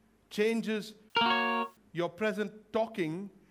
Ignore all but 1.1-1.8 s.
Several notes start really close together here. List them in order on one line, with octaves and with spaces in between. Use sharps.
A#4 A#3 F#4 C#5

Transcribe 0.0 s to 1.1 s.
changes